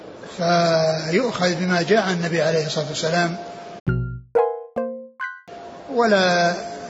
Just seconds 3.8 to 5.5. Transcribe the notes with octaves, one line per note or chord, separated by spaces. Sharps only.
A#1 B2 F6
A#4 B4 E5 F#5 G#5 C6
A#3 C5
C6 F#6 G6 B6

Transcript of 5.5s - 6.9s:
ولا